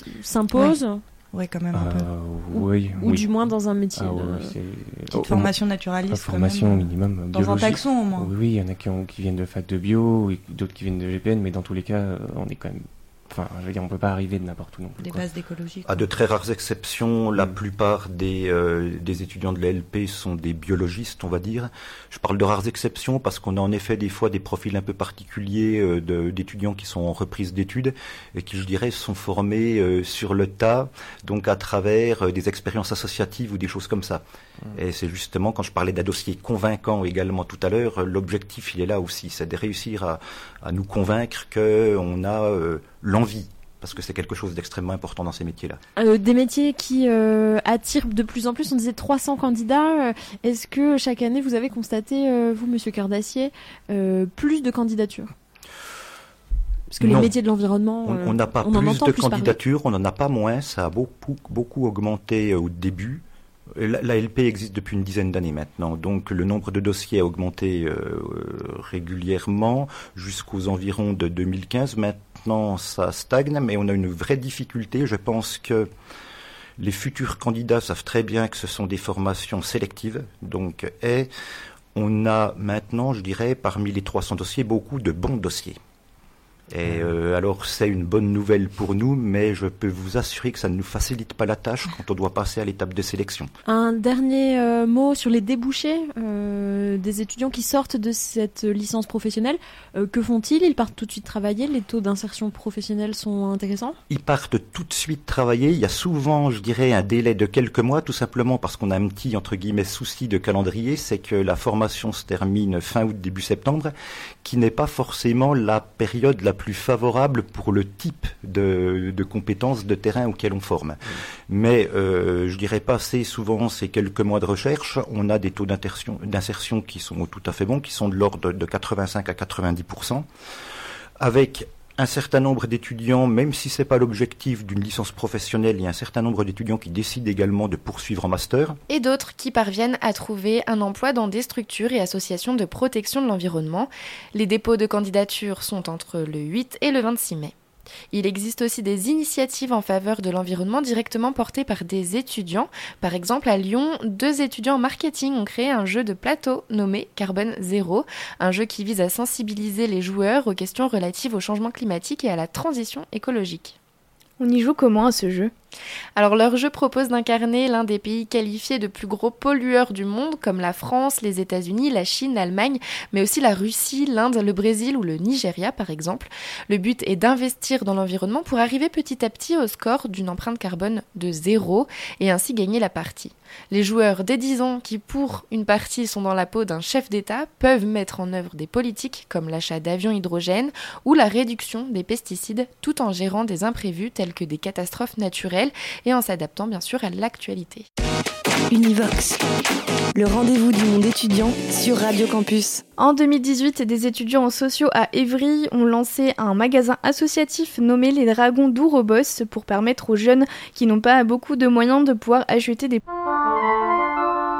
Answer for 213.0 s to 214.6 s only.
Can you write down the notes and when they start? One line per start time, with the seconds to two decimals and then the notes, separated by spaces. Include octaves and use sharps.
213.07 F4
213.26 D4
213.44 A3
213.56 C6
213.62 A3 B5
213.80 F4
213.90 C6
213.97 D4
214.16 F4 E6
214.34 D4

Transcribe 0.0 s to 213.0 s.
s'impose? Oui, quand même un peu. Euh, oui, ou, du moins dans un métier. Ah, Petite formation naturaliste. formation minimum. Dans un taxon au moins. Oui, il y en a qui, ont, qui viennent de fac de bio, d'autres qui viennent de GPN, mais dans tous les cas, euh, on est quand même Enfin, je veux dire, on peut pas arriver de n'importe où non Des bases d'écologie. À de très rares exceptions, la mm. plupart des, euh, des étudiants de l'LP sont des biologistes, on va dire. Je parle de rares exceptions parce qu'on a en effet des fois des profils un peu particuliers euh, d'étudiants qui sont en reprise d'études et qui, je dirais, sont formés euh, sur le tas, donc à travers des expériences associatives ou des choses comme ça. Mm. Et c'est justement quand je parlais d'un dossier convaincant également tout à l'heure, l'objectif il est là aussi, c'est de réussir à, à nous convaincre qu'on a l'envie parce que c'est quelque chose d'extrêmement important dans ces métiers-là. Euh, des métiers qui euh, attirent de plus en plus, on disait 300 candidats. Euh, est-ce que chaque année vous avez constaté, vous, Monsieur Cardassier, plus de candidatures? Parce que les métiers de l'environnement, on n'a pas plus de candidatures, on n'en a pas moins. Ça a beaucoup, beaucoup augmenté au début. La, LP existe depuis une dizaine d'années maintenant, donc le nombre de dossiers a augmenté régulièrement jusqu'aux environs de 2015. Maintenant, maintenant ça stagne, mais on a une vraie difficulté. Je pense que les futurs candidats savent très bien que ce sont des formations sélectives. Donc, on a maintenant, je dirais, parmi les 300 dossiers, beaucoup de bons dossiers. Et euh, alors c'est une bonne nouvelle pour nous, mais je peux vous assurer que ça ne nous facilite pas la tâche quand on doit passer à l'étape de sélection. Un dernier euh, mot sur les débouchés euh, des étudiants qui sortent de cette licence professionnelle. que font-ils? Ils partent tout de suite travailler? Les taux d'insertion professionnelle sont intéressants? Ils partent tout de suite travailler. Il y a souvent, je dirais, un délai de quelques mois, tout simplement parce qu'on a un petit, entre guillemets, souci de calendrier, c'est que la formation se termine fin août, début septembre, qui n'est pas forcément la période la plus plus favorable pour le type de, compétences de terrain auquel on forme. Mais euh, je dirais passer souvent ces quelques mois de recherche, on a des taux d'insertion qui sont tout à fait bons, qui sont de l'ordre de 85 à 90 avec un certain nombre d'étudiants, même si c'est pas l'objectif d'une licence professionnelle, il y a un certain nombre d'étudiants qui décident également de poursuivre en master. Et d'autres qui parviennent à trouver un emploi dans des structures et associations de protection de l'environnement. Les dépôts de candidature sont entre le 8 et le 26 mai. Il existe aussi des initiatives en faveur de l'environnement directement portées par des étudiants. Par exemple, à Lyon, deux étudiants en marketing ont créé un jeu de plateau nommé Carbone Zéro, un jeu qui vise à sensibiliser les joueurs aux questions relatives au changement climatique et à la transition écologique. On y joue comment à ce jeu? Alors leur jeu propose d'incarner l'un des pays qualifiés de plus gros pollueurs du monde, comme la France, les États-Unis, la Chine, l'Allemagne, mais aussi la Russie, l'Inde, le Brésil ou le Nigeria par exemple. Le but est d'investir dans l'environnement pour arriver petit à petit au score d'une empreinte carbone de zéro et ainsi gagner la partie. Les joueurs dès 10 ans qui pour une partie sont dans la peau d'un chef d'État peuvent mettre en œuvre des politiques comme l'achat d'avions hydrogène ou la réduction des pesticides tout en gérant des imprévus tels que des catastrophes naturelles et en s'adaptant bien sûr à l'actualité. Univox, le rendez-vous du monde étudiant sur Radio Campus. En 2018, des étudiants sociaux à Évry ont lancé un magasin associatif nommé les Dragons d'Ourobos pour permettre aux jeunes qui n'ont pas beaucoup de moyens de pouvoir acheter des